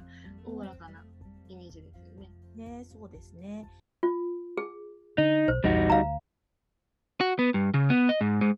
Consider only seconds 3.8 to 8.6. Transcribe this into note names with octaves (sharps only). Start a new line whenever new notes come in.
F4
G#4
D3 D#4
B1 C5
A#1 E2 G2 G3 D#4 F#4
D2 F5 A#5
F#4
B3
G2
C#3
B3
D#5
G#2
G#2